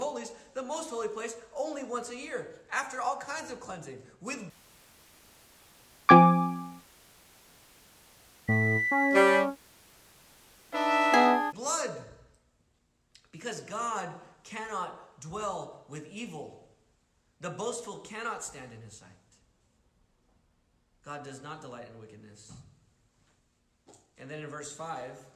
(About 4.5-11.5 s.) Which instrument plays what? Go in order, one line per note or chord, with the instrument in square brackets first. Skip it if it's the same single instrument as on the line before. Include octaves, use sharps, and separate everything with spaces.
[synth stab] F3 C4 G#5 D6
[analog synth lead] A2 [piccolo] B6
[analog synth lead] C#4
[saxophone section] G3
[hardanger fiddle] D4 [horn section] D#4 B4 E5
[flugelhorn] B3 [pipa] G#4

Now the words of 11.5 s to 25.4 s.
blood. Because God cannot dwell with evil. The boastful cannot stand in his sight. God does not delight in wickedness. And then in verse 5